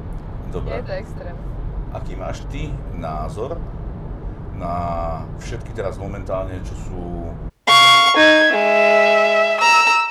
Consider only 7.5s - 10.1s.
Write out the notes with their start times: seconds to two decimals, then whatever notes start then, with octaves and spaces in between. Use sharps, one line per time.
7.67 F5 C#6
8.16 D#4 G#6
8.52 G#3 E5
9.61 A#5 E6